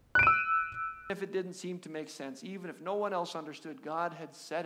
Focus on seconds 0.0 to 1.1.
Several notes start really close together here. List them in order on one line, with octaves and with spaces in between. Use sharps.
F#6 D7 D#7 E6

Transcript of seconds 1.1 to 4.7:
if it didn't seem to make sense, even if no one else understood, God had said